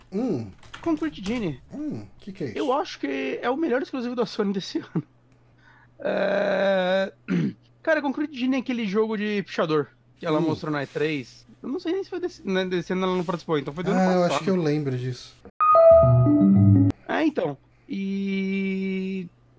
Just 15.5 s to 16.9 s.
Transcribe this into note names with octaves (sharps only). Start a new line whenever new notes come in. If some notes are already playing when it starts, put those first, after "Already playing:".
D#6
E5
D#2
B2
D4
G3
G#2
C#4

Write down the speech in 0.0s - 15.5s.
Hum. Concrete Genie. Hum, que que é isso? Eu acho que é o melhor exclusivo da Sony desse ano. É... Cara, Concrete Genie é aquele jogo de pichador que ela hum. mostrou na E3. Eu não sei nem se foi desse, né, desse ano ela não participou, então foi do ah, ano passado. eu acho que eu lembro disso.